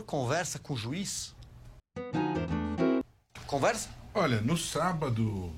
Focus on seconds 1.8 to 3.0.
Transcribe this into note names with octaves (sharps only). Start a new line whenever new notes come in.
B3
D3 F3 D#4 F#4 G#5 A#5
E2 G#2 D4 E4 A#4 C5
E2 G#3 A3 D4
C4 E4 F#4 G#4 A#4 C5